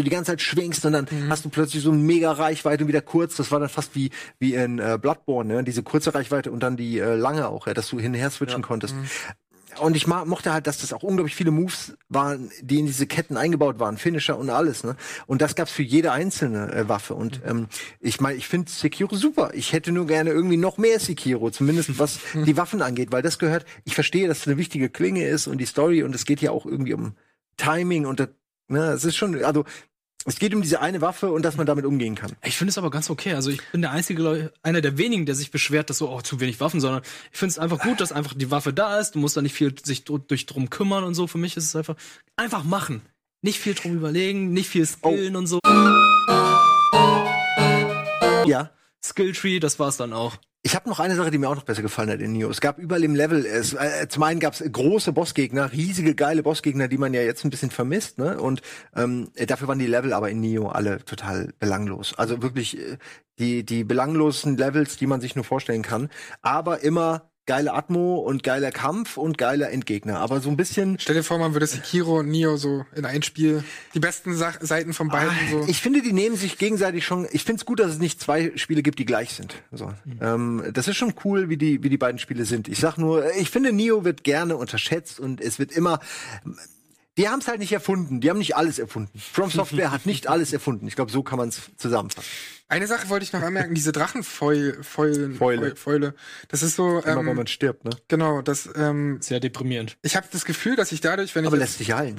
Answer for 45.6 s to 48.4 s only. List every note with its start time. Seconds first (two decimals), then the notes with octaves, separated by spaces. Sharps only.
45.64 A#2 G#3 D4 D#6
45.75 D6
45.85 F6
45.89 D#6
46.28 D#3 F#3 A#3 D6
46.44 D6
46.92 D3 G#3 D4 A#5
47.04 B5
47.14 G#5
47.25 F#5
47.57 D3 G#3 D4
47.89 D#5
48.05 D#5
48.21 F3 A#3 D#4 F5